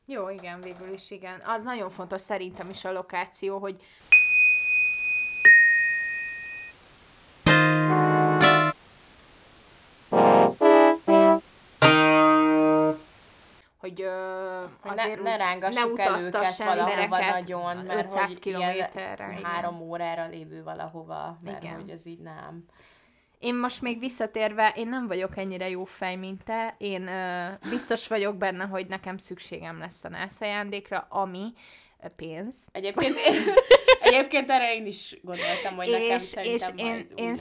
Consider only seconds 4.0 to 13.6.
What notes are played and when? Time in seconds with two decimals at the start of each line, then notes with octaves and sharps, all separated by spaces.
4.12 D#7
5.45 A#6
7.46 D#3 F4 C5 D#5
7.88 D3 G#3 F#4
8.41 F4 D5 E5
10.13 G#2 C3 F3 G3 A#3
10.62 D4 E4 G#4
11.08 G3 E4
11.82 D#3 D#4